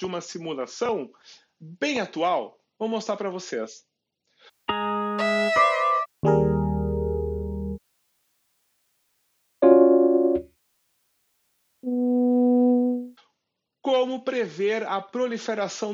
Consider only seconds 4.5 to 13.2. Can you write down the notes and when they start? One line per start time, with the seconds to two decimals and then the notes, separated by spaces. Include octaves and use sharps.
4.69 G#3 G#4 A#5
5.18 E5
5.56 B4 C5 D5
6.23 D#2 G3 G#4 A#4
9.62 C#4 F4 F#4 C#5 D5
11.85 B3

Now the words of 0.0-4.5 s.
de uma simulação bem atual? Vou mostrar para vocês.